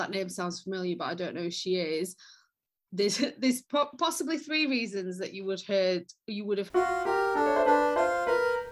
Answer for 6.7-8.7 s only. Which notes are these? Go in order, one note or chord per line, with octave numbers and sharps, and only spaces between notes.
F4 F#4
G4 A#4
D4 A4
C#5
C5
D4 B4
F4 C5
A#4 B4